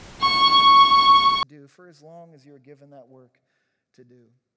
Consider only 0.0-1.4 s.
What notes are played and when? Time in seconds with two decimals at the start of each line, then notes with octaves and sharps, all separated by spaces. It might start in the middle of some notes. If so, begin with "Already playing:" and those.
0.21 C#6
0.49 C#6